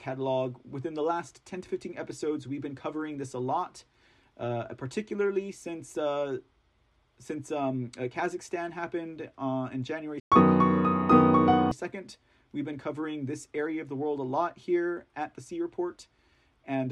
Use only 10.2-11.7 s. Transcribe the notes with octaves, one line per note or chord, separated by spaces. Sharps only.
C#6
F#2 D#3 B3 D#6
C#6
D#6
F#2 D#3 B3 D#6
C#6
F#5